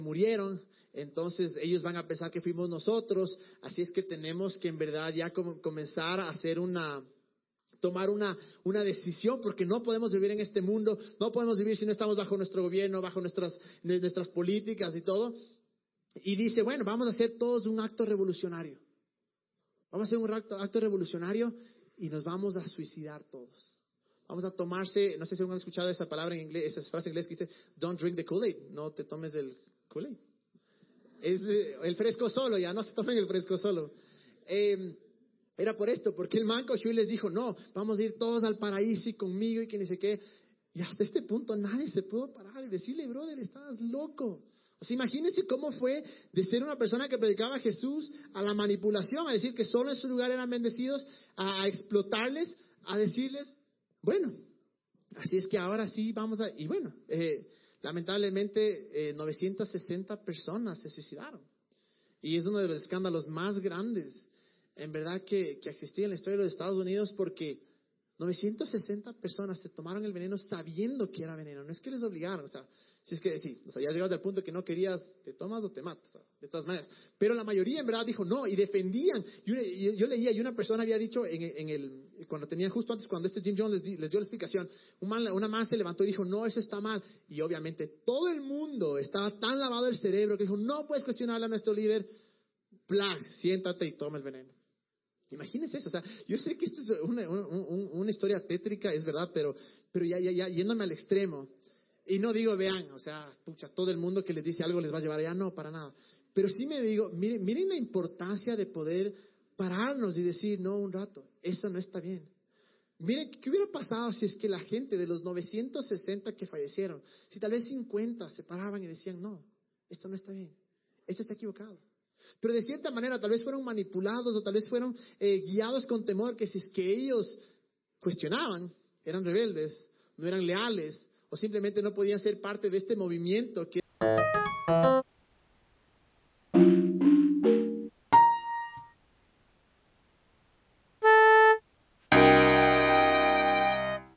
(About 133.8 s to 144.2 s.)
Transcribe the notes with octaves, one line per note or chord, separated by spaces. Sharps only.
A2
D#5
G#4
C#6
E3
C4
F3 F#3 C#4 E4 F4
C#4 D4
A3 F#4 A#4
A#5
A4
C2 D4 F#4 A#4 D#5 G5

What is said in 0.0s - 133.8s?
murieron, entonces ellos van a pensar que fuimos nosotros, así es que tenemos que en verdad ya comenzar a hacer una tomar una, una decisión, porque no podemos vivir en este mundo, no podemos vivir si no estamos bajo nuestro gobierno, bajo nuestras, nuestras políticas y todo. Y dice, bueno, vamos a hacer todos un acto revolucionario. Vamos a hacer un acto, acto revolucionario y nos vamos a suicidar todos. Vamos a tomarse, no sé si han escuchado esa palabra en inglés, esa frase en inglés que dice, don't drink the Kool-Aid, no te tomes del Kool-Aid. Es el fresco solo, ya no se tomen el fresco solo. Eh, era por esto, porque el manco Shui les dijo, no, vamos a ir todos al paraíso y conmigo y que ni sé qué. Y hasta este punto nadie se pudo parar y decirle, brother, estás loco. O sea, imagínense cómo fue de ser una persona que predicaba a Jesús a la manipulación, a decir que solo en su lugar eran bendecidos, a, explotarles, a decirles, bueno, así es que ahora sí vamos a... Y bueno, eh, lamentablemente eh, 960 personas se suicidaron. Y es uno de los escándalos más grandes en verdad que, que existía en la historia de los Estados Unidos porque 960 personas se tomaron el veneno sabiendo que era veneno. No es que les obligaron, o sea, si es que sí, o sea, ya llegado al punto que no querías, te tomas o te matas, de todas maneras. Pero la mayoría en verdad dijo no y defendían. Yo, leía y una persona había dicho en, en, el, cuando tenían justo antes, cuando este Jim Jones les, dio la explicación, una man se levantó y dijo no, eso está mal. Y obviamente todo el mundo estaba tan lavado el cerebro que dijo no puedes cuestionarle a nuestro líder. Plag, siéntate y toma el veneno. Imagínense eso, o sea, yo sé que esto es una, historia tétrica, es verdad, pero, pero ya, ya, ya, yéndome al extremo, y no digo, vean, o sea, pucha, todo el mundo que les dice algo les va a llevar allá, no, para nada. Pero sí me digo, miren, miren la importancia de poder pararnos y decir, no, un rato, eso no está bien. Miren, ¿qué hubiera pasado si es que la gente de los 960 que fallecieron, si tal vez 50 se paraban y decían, no, esto no está bien, esto está equivocado? Pero de cierta manera tal vez fueron manipulados o tal vez fueron eh, guiados con temor que si es que ellos cuestionaban, eran rebeldes, no eran leales o simplemente no podían ser parte de este movimiento que